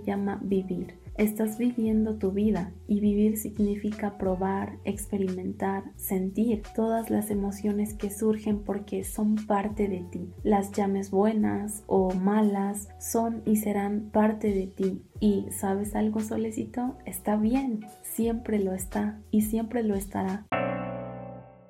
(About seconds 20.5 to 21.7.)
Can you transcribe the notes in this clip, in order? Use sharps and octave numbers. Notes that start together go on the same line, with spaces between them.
B1 C4 D4 C#5 E5 F#5